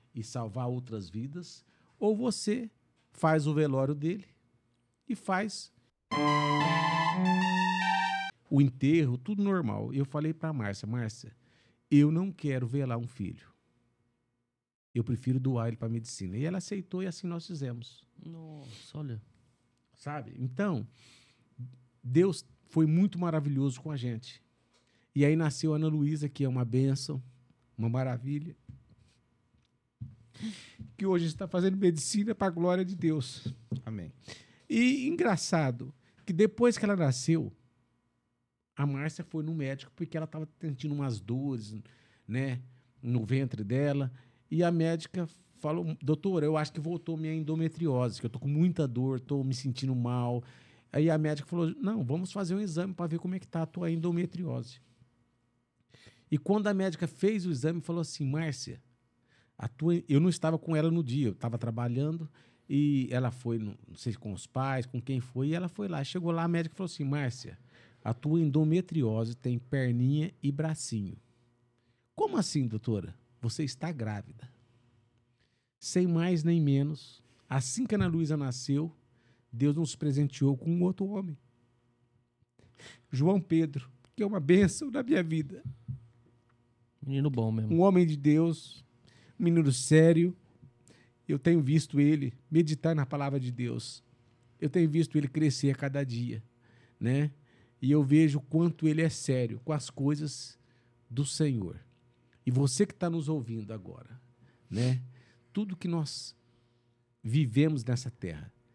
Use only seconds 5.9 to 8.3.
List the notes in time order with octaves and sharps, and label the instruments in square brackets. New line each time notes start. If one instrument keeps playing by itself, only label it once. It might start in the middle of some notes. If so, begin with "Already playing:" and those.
[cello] D3 [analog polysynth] C6
[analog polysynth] B5
[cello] E3 [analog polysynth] A5
[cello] F#3
[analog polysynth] A5
A#5
A5
G5
G5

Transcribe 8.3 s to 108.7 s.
o enterro, tudo normal. Eu falei para Márcia, Márcia, eu não quero velar um filho. Eu prefiro doar ele para medicina. E ela aceitou e assim nós fizemos. Nossa, olha. Sabe? Então, Deus foi muito maravilhoso com a gente. E aí nasceu a Ana Luísa, que é uma bênção, uma maravilha. Que hoje está fazendo medicina para a glória de Deus. Amém. E engraçado que depois que ela nasceu, a Márcia foi no médico porque ela estava sentindo umas dores, né, no ventre dela. E a médica falou: Doutor, eu acho que voltou minha endometriose, que eu tô com muita dor, tô me sentindo mal. Aí a médica falou: Não, vamos fazer um exame para ver como é que tá a tua endometriose. E quando a médica fez o exame, falou assim: Márcia, a tua... eu não estava com ela no dia, eu estava trabalhando e ela foi, não sei com os pais, com quem foi, e ela foi lá. Chegou lá, a médica falou assim: Márcia, a tua endometriose tem perninha e bracinho. Como assim, doutora? Você está grávida. Sem mais nem menos, assim que Ana Luísa nasceu, Deus nos presenteou com um outro homem. João Pedro, que é uma bênção na minha vida. Menino bom mesmo. Um homem de Deus, um menino sério. Eu tenho visto ele meditar na palavra de Deus. Eu tenho visto ele crescer a cada dia, né? E eu vejo quanto ele é sério com as coisas do Senhor. E você que está nos ouvindo agora, né? Tudo que nós vivemos nessa terra